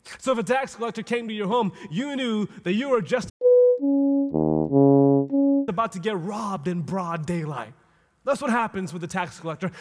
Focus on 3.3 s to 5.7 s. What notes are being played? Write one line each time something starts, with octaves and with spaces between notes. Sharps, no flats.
B4
C#4
D#2
C#3
C#4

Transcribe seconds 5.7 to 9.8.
about to get robbed in broad daylight. That's what happens with the tax collector.